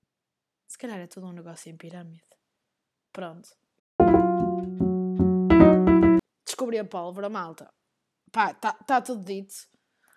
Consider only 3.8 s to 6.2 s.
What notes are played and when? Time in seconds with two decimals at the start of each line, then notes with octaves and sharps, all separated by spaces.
4.00 F#3 F4
4.08 E4
4.14 F4
4.40 F#3
4.80 F#3
5.19 F#3
5.50 E4
5.60 F#3 D#4
5.87 E4
6.03 E4